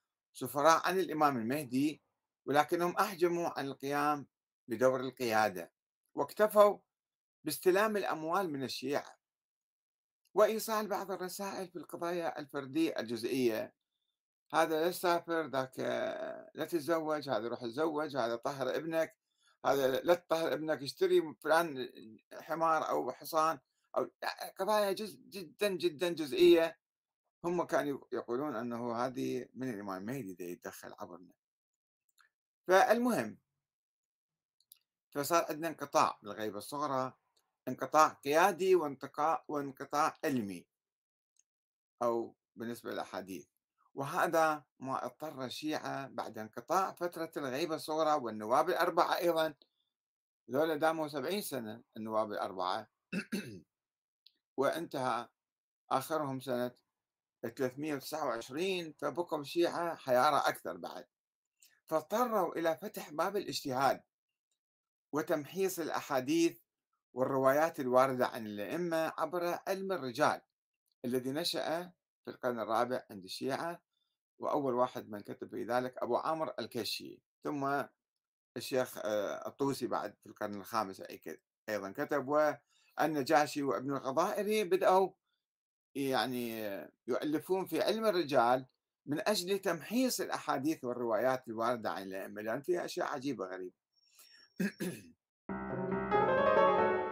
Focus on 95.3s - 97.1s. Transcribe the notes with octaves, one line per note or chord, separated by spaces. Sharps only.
C2
C3 F#3
C2
C3 F#3 G#4
A4
C5
G#2 C#5
C5 D#5
F#3 A4 C#5
G#4
G#2 F#4 A4